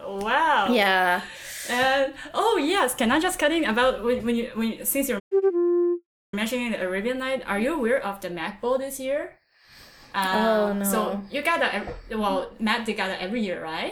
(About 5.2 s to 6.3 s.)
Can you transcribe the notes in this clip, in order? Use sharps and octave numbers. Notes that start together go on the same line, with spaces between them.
G4
G4
F4